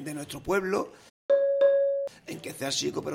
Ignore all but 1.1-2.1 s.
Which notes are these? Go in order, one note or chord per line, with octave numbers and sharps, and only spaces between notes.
C#5
C#5